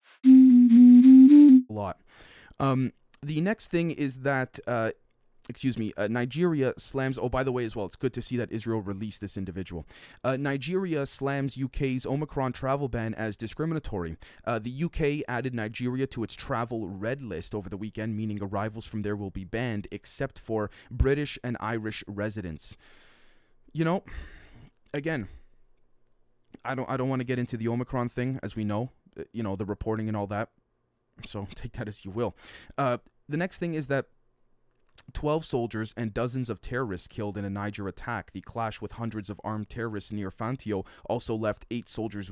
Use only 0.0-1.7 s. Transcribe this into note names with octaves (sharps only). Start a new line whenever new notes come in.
C4
B3
A#3
B3
C4
D4
C4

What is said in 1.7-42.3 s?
lot. Um, the next thing is that uh, excuse me, uh, Nigeria slams. Oh, by the way, as well, it's good to see that Israel released this individual. Uh, Nigeria slams UK's Omicron travel ban as discriminatory. Uh, the UK added Nigeria to its travel red list over the weekend, meaning arrivals from there will be banned except for British and Irish residents. You know, again, I don't. I don't want to get into the Omicron thing, as we know. Uh, you know the reporting and all that. So take that as you will. Uh, the next thing is that 12 soldiers and dozens of terrorists killed in a Niger attack. The clash with hundreds of armed terrorists near Fantio also left eight soldiers